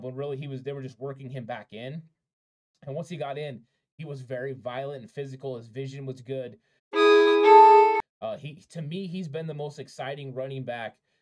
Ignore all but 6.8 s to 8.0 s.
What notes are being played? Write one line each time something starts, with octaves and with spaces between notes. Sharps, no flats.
E4 G#4 D#6
A4